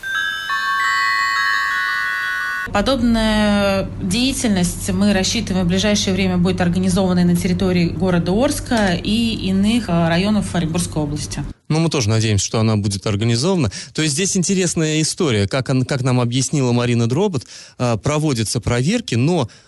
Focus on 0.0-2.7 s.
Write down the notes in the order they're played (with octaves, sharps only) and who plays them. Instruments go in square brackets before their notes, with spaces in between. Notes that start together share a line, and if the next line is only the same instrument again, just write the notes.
[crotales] G6
E6 G#6
E6
C#6 A6
C#6
B6
E6 A#6
C#6 B6
C#6 A#6
E6 G#6
A6
D6 G#6
F#6
D6
F#6
F#6
D6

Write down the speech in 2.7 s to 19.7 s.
Подобная деятельность, мы рассчитываем, в ближайшее время будет организована на территории города Орска и иных э, районов Оренбургской области. Ну, мы тоже надеемся, что она будет организована. То есть здесь интересная история. Как, он- как нам объяснила Марина Дробот, а, проводятся проверки, но